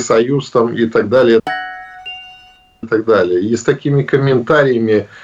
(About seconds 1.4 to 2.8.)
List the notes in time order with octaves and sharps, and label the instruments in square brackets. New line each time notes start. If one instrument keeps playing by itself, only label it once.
[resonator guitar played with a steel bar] F#5 [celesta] E6 G#6 A#6
[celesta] F7